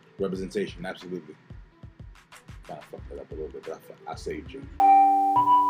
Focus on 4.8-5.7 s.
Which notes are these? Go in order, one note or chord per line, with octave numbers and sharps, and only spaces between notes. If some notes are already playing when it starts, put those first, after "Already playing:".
Already playing: D4 G4 G5
B5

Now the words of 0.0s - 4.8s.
Representation, absolutely. Kind of fucked that up a little bit, but I, I saved you.